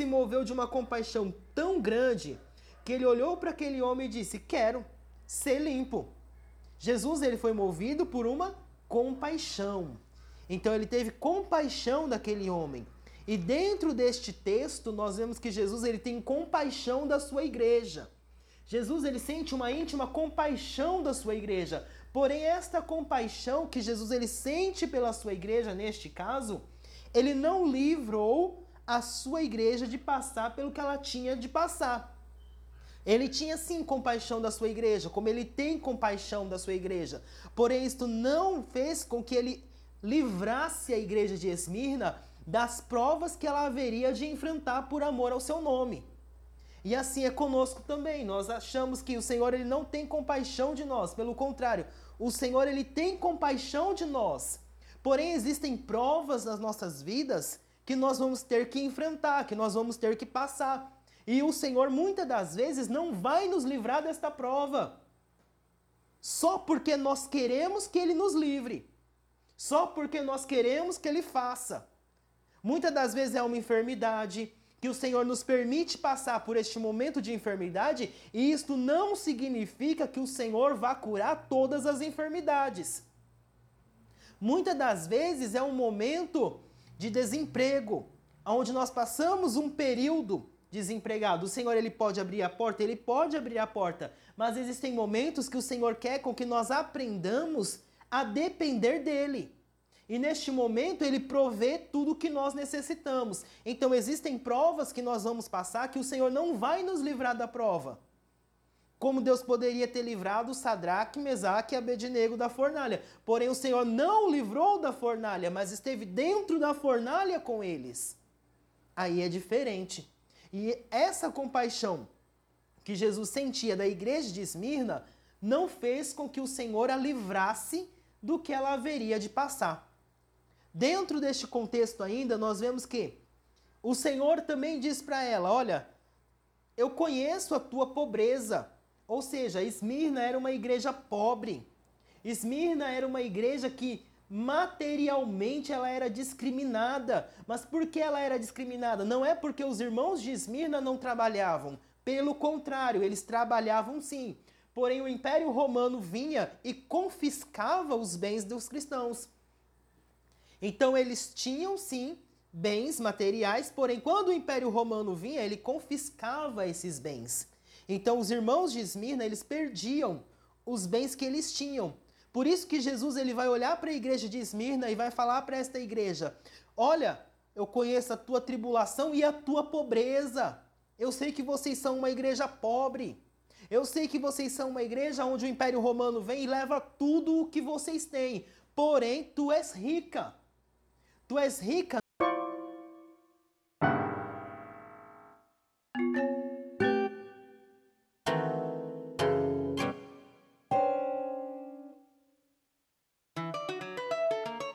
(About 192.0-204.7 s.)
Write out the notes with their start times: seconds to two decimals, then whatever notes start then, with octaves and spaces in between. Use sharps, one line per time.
192.20 E4 F4 C5 D5 C#6
193.81 G#1 G2 A#2 C#3 F#5 F#6
195.95 B3 F4
196.14 C4 C#5 G#5
196.80 A3 C4 G4 B4
198.26 D#3 E3 A3 C4 D#4 F#4
199.19 F#2 C#3 E3 A4 C6
199.77 B2 G3 C#5 C6
200.71 C#4 D4 C5 G5
203.36 E3
203.54 D5
203.69 F#4
203.81 F#3
203.97 B4
204.11 E5
204.31 A4
204.46 A#3
204.60 C#5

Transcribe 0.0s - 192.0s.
moveu de uma compaixão tão grande que ele olhou para aquele homem e disse: Quero ser limpo. Jesus ele foi movido por uma compaixão. Então ele teve compaixão daquele homem. E dentro deste texto nós vemos que Jesus ele tem compaixão da sua igreja. Jesus ele sente uma íntima compaixão da sua igreja. Porém esta compaixão que Jesus ele sente pela sua igreja neste caso, ele não livrou a sua igreja de passar pelo que ela tinha de passar. Ele tinha sim compaixão da sua igreja, como ele tem compaixão da sua igreja. Porém, isto não fez com que ele livrasse a igreja de Esmirna das provas que ela haveria de enfrentar por amor ao seu nome. E assim é conosco também. Nós achamos que o Senhor ele não tem compaixão de nós, pelo contrário, o Senhor ele tem compaixão de nós. Porém existem provas nas nossas vidas que nós vamos ter que enfrentar, que nós vamos ter que passar. E o Senhor muitas das vezes não vai nos livrar desta prova. Só porque nós queremos que ele nos livre só porque nós queremos que Ele faça. Muitas das vezes é uma enfermidade que o Senhor nos permite passar por este momento de enfermidade, e isto não significa que o Senhor vá curar todas as enfermidades. Muitas das vezes é um momento de desemprego, onde nós passamos um período desempregado. O Senhor ele pode abrir a porta, ele pode abrir a porta, mas existem momentos que o Senhor quer com que nós aprendamos a depender dele. E neste momento ele provê tudo o que nós necessitamos. Então existem provas que nós vamos passar que o Senhor não vai nos livrar da prova. Como Deus poderia ter livrado Sadraque, Mesaque e Abednego da fornalha. Porém o Senhor não o livrou da fornalha, mas esteve dentro da fornalha com eles. Aí é diferente. E essa compaixão que Jesus sentia da igreja de Esmirna não fez com que o Senhor a livrasse do que ela haveria de passar. Dentro deste contexto ainda, nós vemos que o Senhor também diz para ela: Olha, eu conheço a tua pobreza. Ou seja, Esmirna era uma igreja pobre. Esmirna era uma igreja que materialmente ela era discriminada. Mas por que ela era discriminada? Não é porque os irmãos de Esmirna não trabalhavam. Pelo contrário, eles trabalhavam sim. Porém, o Império Romano vinha e confiscava os bens dos cristãos. Então eles tinham sim bens materiais, porém quando o Império Romano vinha, ele confiscava esses bens. Então os irmãos de Esmirna, eles perdiam os bens que eles tinham. Por isso que Jesus ele vai olhar para a igreja de Esmirna e vai falar para esta igreja: "Olha, eu conheço a tua tribulação e a tua pobreza. Eu sei que vocês são uma igreja pobre. Eu sei que vocês são uma igreja onde o Império Romano vem e leva tudo o que vocês têm. Porém, tu és rica. Tu és rica